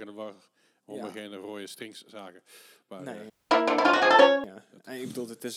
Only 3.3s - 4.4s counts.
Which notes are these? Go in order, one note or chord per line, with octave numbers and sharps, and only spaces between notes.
A#3 E4
D3
E4
C#4 F4
F#4
F3 G#4
A4
C#4 C#5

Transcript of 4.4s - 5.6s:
ja. En ik bedoel, het is